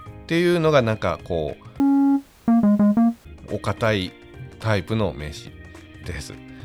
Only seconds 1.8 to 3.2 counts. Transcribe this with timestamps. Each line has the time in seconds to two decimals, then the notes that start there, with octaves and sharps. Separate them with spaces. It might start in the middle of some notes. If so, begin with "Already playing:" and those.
Already playing: C#4
2.48 A#3
2.63 G#3
2.79 G#3
2.97 A#3